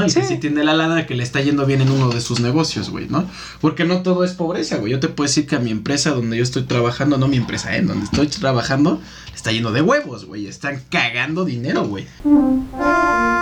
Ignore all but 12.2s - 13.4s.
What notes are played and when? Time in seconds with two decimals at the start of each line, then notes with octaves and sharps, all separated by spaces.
12.24 D4
12.35 C4
12.72 C4
12.79 D4 F4
12.91 E4
13.01 D4
13.12 A#3